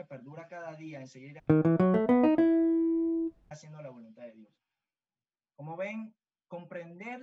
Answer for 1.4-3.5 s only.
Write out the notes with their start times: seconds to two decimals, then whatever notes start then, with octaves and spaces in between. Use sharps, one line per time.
1.50 D#3
1.65 E3
1.80 F#3
1.94 A3
2.09 B3
2.23 D#4
2.38 E4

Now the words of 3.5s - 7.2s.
haciendo la voluntad de Dios. Como ven, comprender